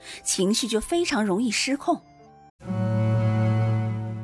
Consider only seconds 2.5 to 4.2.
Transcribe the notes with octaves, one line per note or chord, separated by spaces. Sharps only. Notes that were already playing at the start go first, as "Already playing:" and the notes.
A2 F#3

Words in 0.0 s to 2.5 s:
情绪就非常容易失控。